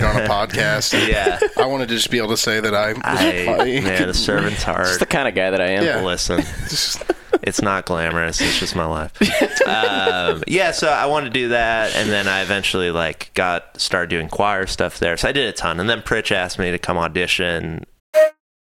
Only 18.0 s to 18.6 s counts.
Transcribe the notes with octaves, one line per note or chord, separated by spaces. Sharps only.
D#5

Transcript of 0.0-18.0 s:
on a podcast. Yeah. I wanted to just be able to say that I, I, man, the servant's heart. That's the kind of guy that I am. Yeah. Listen, it's not glamorous. It's just my life. Um, yeah, so I wanted to do that, and then I eventually like got started doing choir stuff there. So I did a ton, and then Pritch asked me to come audition,